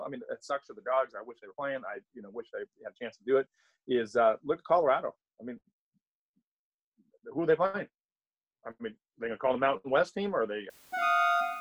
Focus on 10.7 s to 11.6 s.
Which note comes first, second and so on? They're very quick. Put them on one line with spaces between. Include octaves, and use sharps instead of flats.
F#5 F5 D#6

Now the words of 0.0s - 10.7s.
I mean, it sucks for the dogs. I wish they were playing. I, you know, wish they had a chance to do it. Is uh, look at Colorado. I mean, who are they playing? I mean, they gonna call the Mountain West team, or they?